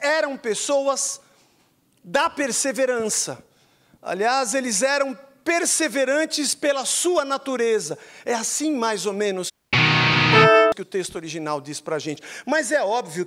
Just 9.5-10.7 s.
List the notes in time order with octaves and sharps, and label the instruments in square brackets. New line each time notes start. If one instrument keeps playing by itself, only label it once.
[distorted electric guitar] B2 D#3
[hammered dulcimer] D#4 E4 [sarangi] A4